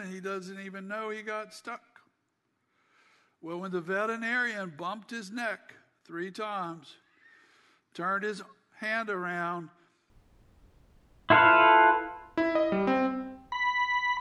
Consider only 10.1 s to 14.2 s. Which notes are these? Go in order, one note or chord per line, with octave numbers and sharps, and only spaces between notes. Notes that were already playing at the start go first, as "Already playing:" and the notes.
E4 F4 A4 B4 F5
E4
D#5
G3
C4
B5